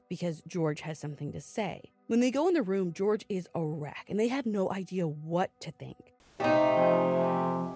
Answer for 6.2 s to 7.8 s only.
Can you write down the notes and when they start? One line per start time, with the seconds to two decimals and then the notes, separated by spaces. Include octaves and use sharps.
6.40 C3 A3 D#4 G4 D#5 F#5
6.77 F3 C4 E5 G5 G#5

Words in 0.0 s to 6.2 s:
because George has something to say. When they go in the room, George is a wreck, and they have no idea what to think.